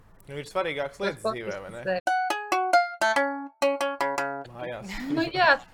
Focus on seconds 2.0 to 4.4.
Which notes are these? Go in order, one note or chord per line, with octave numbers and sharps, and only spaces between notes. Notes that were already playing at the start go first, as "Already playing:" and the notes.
F#5
G#4
F#4
F5
A3
C#4
C#4
C#4
C#3
C#3